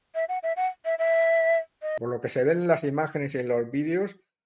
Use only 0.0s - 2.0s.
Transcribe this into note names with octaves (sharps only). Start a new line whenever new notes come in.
E5
F#5
E5
F#5
E5
E5
D#5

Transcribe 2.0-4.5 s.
Por lo que se ven en las imágenes y en los vídeos,